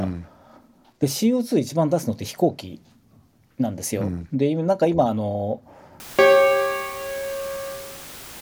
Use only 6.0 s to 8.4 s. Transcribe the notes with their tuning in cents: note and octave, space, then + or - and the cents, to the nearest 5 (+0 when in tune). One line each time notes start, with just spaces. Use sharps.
G4 +0 C#5 -20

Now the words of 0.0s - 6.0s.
うん で、CO2 一番出すのって飛行機 なんですよ。うんで、今なんか今、あの、